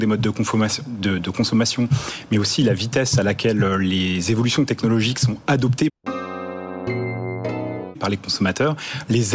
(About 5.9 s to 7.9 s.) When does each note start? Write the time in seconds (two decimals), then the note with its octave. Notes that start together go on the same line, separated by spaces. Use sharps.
6.06 F#2 C4 D6 D#6
6.87 A#2 F#4 C7
7.45 B3 D#4 A4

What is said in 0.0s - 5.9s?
des modes de consommation, de, de consommation, mais aussi la vitesse à laquelle les évolutions technologiques sont adoptées